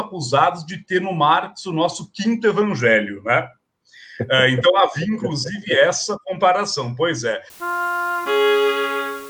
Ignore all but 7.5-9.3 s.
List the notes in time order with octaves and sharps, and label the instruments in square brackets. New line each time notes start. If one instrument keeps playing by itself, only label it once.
[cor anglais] F4
[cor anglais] C#4 [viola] G#4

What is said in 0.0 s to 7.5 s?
acusados de ter no Marx o nosso quinto evangelho, né? Uh, então havia, inclusive, essa comparação. Pois é,